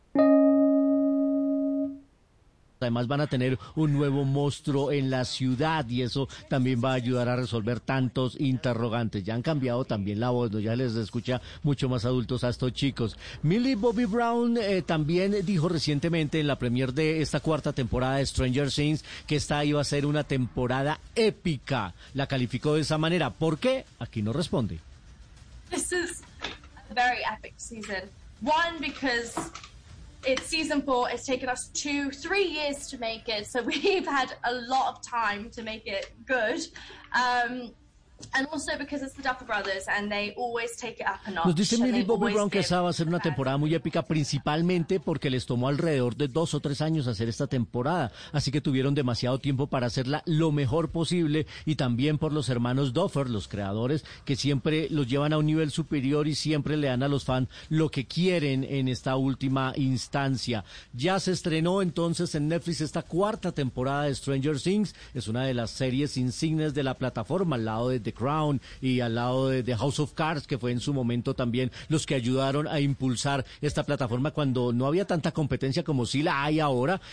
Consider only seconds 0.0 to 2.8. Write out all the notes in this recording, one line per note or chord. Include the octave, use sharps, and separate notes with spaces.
C#4 D#5